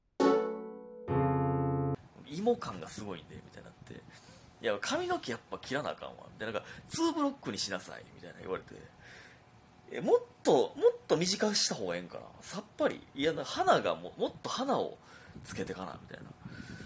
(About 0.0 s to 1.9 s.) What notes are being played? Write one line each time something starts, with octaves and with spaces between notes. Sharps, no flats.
A3 C#4 F#4 A4 B4 F#5
F2 C#3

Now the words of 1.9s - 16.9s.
芋感がすごいんでみたいになって。いや髪の毛やっぱ切らなあかんわ。みたいななんか2ブロックにしなさいみたいな言われて。えもっともっと短くした方がええんかな。さっぱり。いや花がももっと花をつけてかなみたいな。